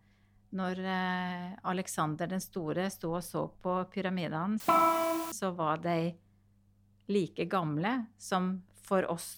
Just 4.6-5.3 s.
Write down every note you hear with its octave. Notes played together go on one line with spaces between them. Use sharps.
E4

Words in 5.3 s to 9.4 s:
så var de like gamle som for oss